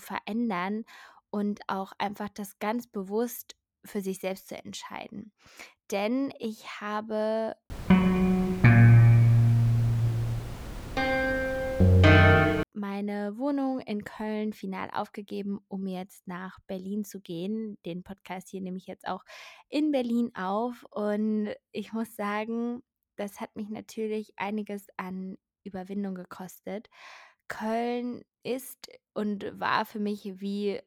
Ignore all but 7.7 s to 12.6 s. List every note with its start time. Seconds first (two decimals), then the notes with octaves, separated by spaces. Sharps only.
7.90 F#3
8.64 A#2
10.97 C4
11.80 F#2
12.04 D#3 A3